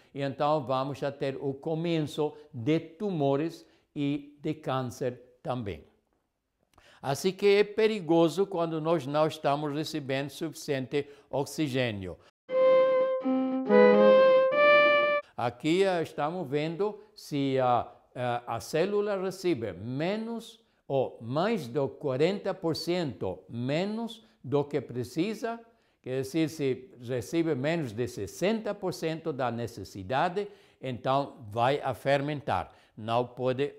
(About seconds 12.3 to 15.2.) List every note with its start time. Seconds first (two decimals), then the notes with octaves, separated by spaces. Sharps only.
12.52 C5
13.23 C4
13.67 G#3 B4
13.97 C5
14.55 D5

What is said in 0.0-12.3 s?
Então, vamos a ter o começo de tumores e de câncer também. Assim que é perigoso quando nós não estamos recebendo suficiente oxigênio.